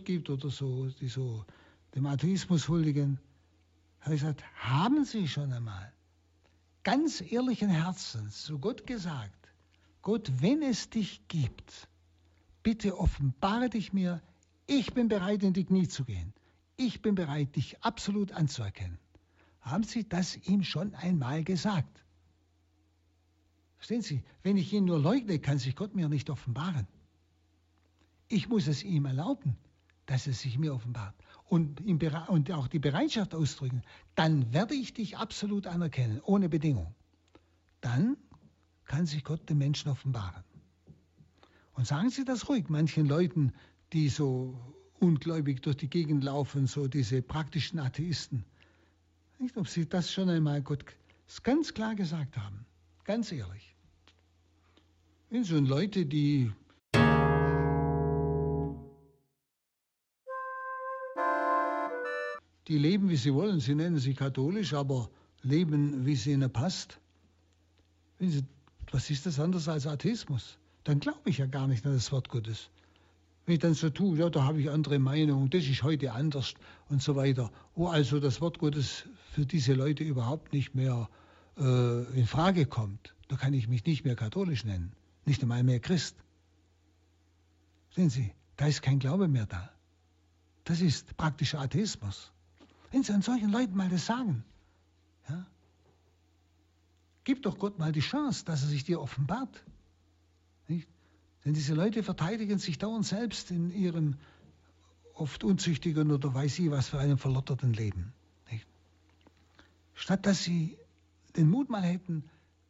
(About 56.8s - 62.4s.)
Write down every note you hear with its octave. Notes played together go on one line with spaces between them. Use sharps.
D#2 C#3
C5
D4 E4 F4 C5
B4
D5 E6